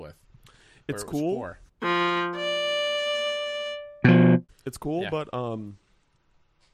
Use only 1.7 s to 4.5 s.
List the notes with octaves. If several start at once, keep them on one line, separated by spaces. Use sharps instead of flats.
F3
D5
B2 F3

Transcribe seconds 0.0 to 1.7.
with? It's was cool.